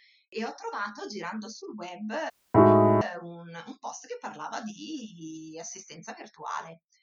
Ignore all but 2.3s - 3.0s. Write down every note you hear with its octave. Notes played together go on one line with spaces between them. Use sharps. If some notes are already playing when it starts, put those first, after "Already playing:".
A2 G#3 D#4 F#4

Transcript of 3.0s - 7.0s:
un, un post che parlava di assistenza virtuale.